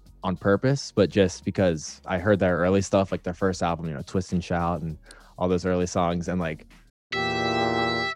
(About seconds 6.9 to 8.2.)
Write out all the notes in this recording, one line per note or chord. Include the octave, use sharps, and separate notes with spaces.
E2 A#2 G4 E5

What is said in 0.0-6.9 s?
on purpose, but just because I heard their early stuff, like their first album, you know, Twist and Shout and all those early songs. And like,